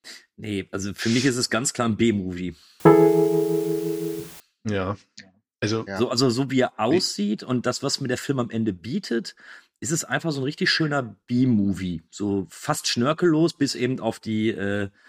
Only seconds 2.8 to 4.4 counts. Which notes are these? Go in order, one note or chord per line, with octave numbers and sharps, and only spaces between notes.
E3 E4 G#4 A4